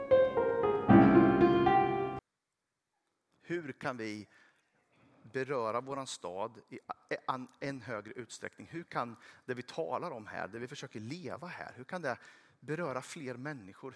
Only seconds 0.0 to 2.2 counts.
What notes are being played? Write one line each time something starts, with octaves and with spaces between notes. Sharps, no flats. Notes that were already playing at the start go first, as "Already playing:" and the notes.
Already playing: C#5
C5
A#4
G#4
C2 C3 G3 C#4 E4 G4
F4
F4
G4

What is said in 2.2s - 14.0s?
Hur kan vi beröra vår stad i en högre utsträckning? Hur kan det vi talar om här, det vi försöker leva här, hur kan det beröra fler människor?